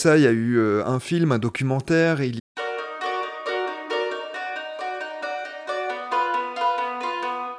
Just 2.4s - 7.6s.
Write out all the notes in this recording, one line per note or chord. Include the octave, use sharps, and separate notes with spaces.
F#4 A#4 D5
D#4
F#4 A#4 D5
D#4
F#4 A#4 D5
D#4
F#4 A#4 D5
D#4
F#4 D5
D#4
F#4 D5
D#4
F#4 D5
D#4
F#4 D5
B3
F4 B4
B3
F4 B4
B3
F4 B4
B3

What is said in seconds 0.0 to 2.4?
ça, il y a eu euh, un film, un documentaire, il